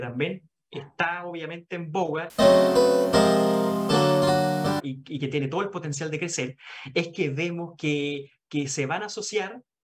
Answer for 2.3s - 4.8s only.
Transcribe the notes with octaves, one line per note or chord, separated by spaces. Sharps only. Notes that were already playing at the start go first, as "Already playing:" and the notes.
C#3 F#3 A3 C4 D#5
B4
C3 F3 G#3 C4 A#4
D3 F#3 A#3 A4
F4
F#4
D3 G3